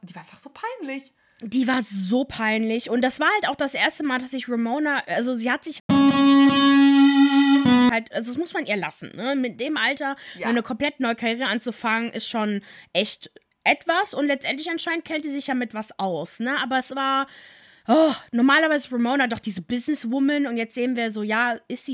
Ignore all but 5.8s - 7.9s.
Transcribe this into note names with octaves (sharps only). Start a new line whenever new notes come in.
C#4
C#4
C#4
B3